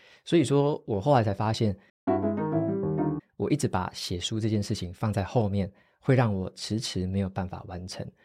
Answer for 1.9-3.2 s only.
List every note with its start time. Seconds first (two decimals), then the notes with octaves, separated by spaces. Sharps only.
2.07 G2 E4 F#4
2.22 G#3 E4
2.37 D#3 D#4
2.52 A1 E4
2.68 G3
2.83 D#2
2.98 D3 D#4 F4